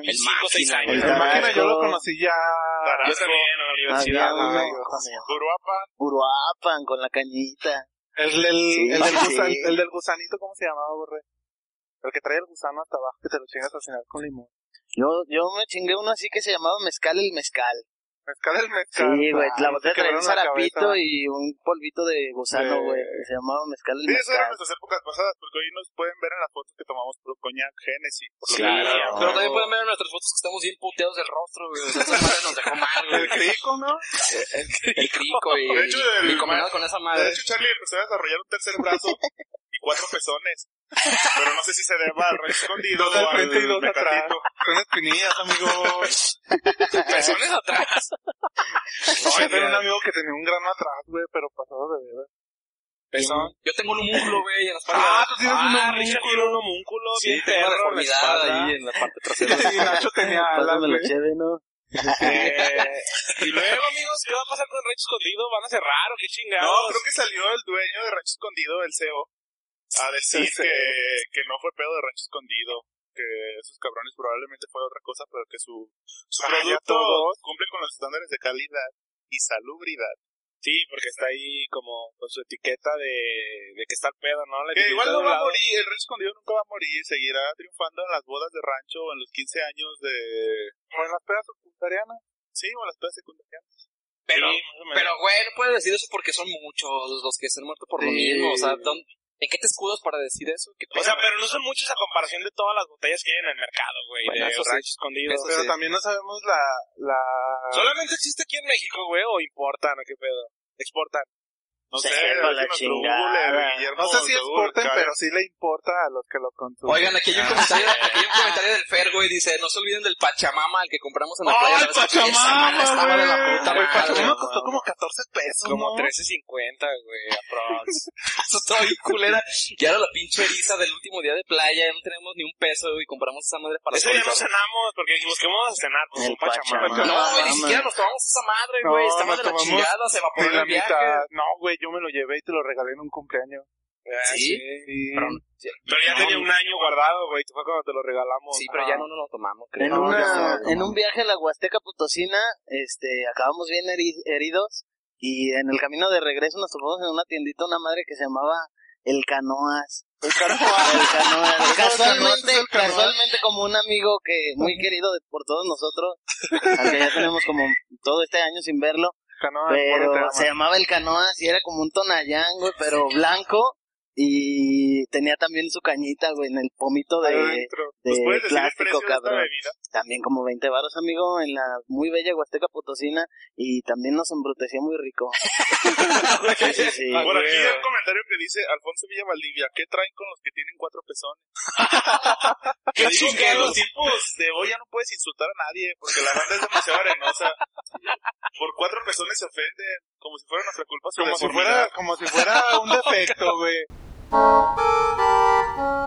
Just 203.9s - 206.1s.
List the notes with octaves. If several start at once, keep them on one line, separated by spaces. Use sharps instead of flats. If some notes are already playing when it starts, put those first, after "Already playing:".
A3 C#4 D#4
A4 A#4 G#5 D6
G4 A#4 A5 B5
C#4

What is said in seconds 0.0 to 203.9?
tiene El 5 o 6 máquina, años. el máquina yo lo conocí ya. Yo también en la Había universidad. uno. Ay, ¿cómo se llama? Uruapan, Uruapan con la cañita. El del gusanito, ¿cómo se llamaba, Borre? El que trae el gusano hasta abajo que te lo chingas al final con limón. Yo, yo me chingué uno así que se llamaba Mezcal el Mezcal. Mezcal el mezcal. Sí, güey, la te botella traía un zarapito y un polvito de gusano, Sí. güey. Se llamaba Mezcal el Sí, eso eran Mezcal. nuestras épocas pasadas, porque hoy nos pueden ver en las fotos que tomamos por coñac Genesis. Por lo Claro. Pero también pueden ver en nuestras fotos que estamos bien puteados del rostro, güey. O sea, esa madre nos dejó mal, güey. El crico, ¿no? El crico y, De hecho, el- y combinado con esa De madre. hecho, Charlie empezó a desarrollar un tercer brazo cuatro pezones. Pero no sé si se deba al escondido Dos al o frente y dos al atrás. mecatito. Son espinillas, amigo. Pezones atrás. No, yo tenía un amigo que tenía un grano atrás, güey, pero pasado de ver. Pezón. Yo tengo un homúnculo, güey, en la espalda. Ah, tú tienes un Ah, Richard tiene un homúnculo Sí, bien tengo perro en la espalda. ahí en la parte trasera. Y Nacho tenía alas, güey. ¿no? Eh, y luego, amigos, ¿qué va a pasar con Rancho Escondido? ¿Van a cerrar o qué chingados? No, creo que salió el dueño de Rancho Escondido, el CEO, a decir que, que no fue pedo de Rancho Escondido, que esos cabrones probablemente fue otra cosa, pero que su, su Ah, producto cumple con los estándares de calidad y salubridad. Sí, porque está ahí como con su etiqueta de, de que está el pedo, ¿no? La Que etiqueta igual de no va a lado. morir, el Rancho Escondido nunca va a morir, seguirá triunfando en las bodas de rancho o en los 15 años de... O en las pedas secundarianas. Sí, o en las pedas secundarias. Pero, Sí, pero, güey, no puedes decir eso porque son muchos los que se han muerto por lo mismo. O sea, ¿dónde- ¿en qué te escudas para decir eso? ¿Qué O sea, pero no son muchos a comparación de todas las botellas que hay en el mercado, güey, Bueno, de eso sí. Rancho Escondido. Eso Pero sí. también no sabemos la... la... ¿Solamente existe aquí en México, güey, o importan o qué pedo? Exportan. No sé, la chingada. Google, No sé si exporten, pero sí le importa a los que lo consumen. Oigan, aquí hay un comentario, aquí hay un comentario del Fer, güey, dice, no se olviden del Pachamama, el que compramos en la ¡Ay, playa. esa Pachamama, madre estaba de la güey! puta El madre. Pachamama costó como 14 pesos, Como ¿no? 13.50, güey, aprox. Eso estaba bien culera. Y ahora la pinche eriza del último día de playa, ya no tenemos ni un peso y compramos esa madre para Ese día no cenamos, porque dijimos que vamos a cenar, pues un pachamama. No, güey, ni siquiera nos tomamos esa madre, No, güey. Estaba nos de la chingada, se evaporó el viaje. mitad. No, güey, yo me lo llevé y te lo regalé en un cumpleaños. Ah, ¿Sí? Sí. Pero, Pero ya tenía un año guardado, güey, fue cuando te lo regalamos. sí, pero ya no nos lo tomamos, creo. En, No, una, ya no, en un viaje a la Huasteca Potosina, este, acabamos bien heri- heridos y en el camino de regreso nos topamos en una tiendita una madre que se llamaba El Canoas. El El canoas. Canoas. Casualmente, el Canoas. casualmente como un amigo que muy querido de- por todos nosotros, al que ya tenemos como todo este año sin verlo, Canoas, pero se llamaba El Canoas y era como un tonallán, güey, pero blanco y tenía también su cañita, güey, en el pomito de, Adentro. de ¿Nos puedes decir el plástico, de cabrón. También como 20 varos, amigo, en la muy bella Huasteca Potosina y también nos embruteció muy rico. sí, sí, sí. Por aquí hay un comentario que dice Alfonso Villa Valdivia, ¿qué traen con los que tienen cuatro pezones? ¿Qué Te digo que los tiempos de hoy ya no puedes insultar a nadie, porque la banda es demasiado arenosa. Por cuatro pezones se ofenden, como si fuera nuestra culpa como si fuera, como si fuera un defecto, güey.